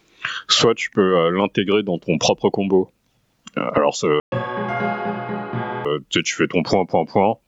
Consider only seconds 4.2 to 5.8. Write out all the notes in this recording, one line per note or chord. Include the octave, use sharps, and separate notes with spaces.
B2 C#5
G#3
F5
G#3
G#3
G#3
B2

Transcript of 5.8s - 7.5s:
tu, tu fais ton point point point.